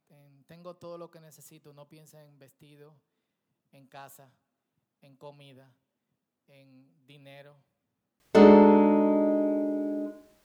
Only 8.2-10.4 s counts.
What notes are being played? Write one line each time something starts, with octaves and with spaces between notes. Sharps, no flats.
G#3 D4 D#4 F#4 A4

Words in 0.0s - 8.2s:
en tengo todo lo que necesito, uno piensa en vestido, en casa, en comida, en dinero.